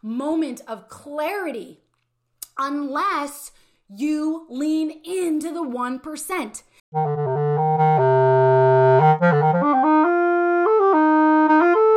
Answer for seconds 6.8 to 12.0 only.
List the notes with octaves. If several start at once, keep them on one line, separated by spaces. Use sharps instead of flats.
D#3
D3
D3
C3
D3
D#3
D#3
C3
D#3
F3
D3
D#3
F3
D4
C4
D#4
F4
A4
G4
D#4
D#4
F4
A4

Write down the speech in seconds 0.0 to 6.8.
moment of clarity unless you lean into the 1%.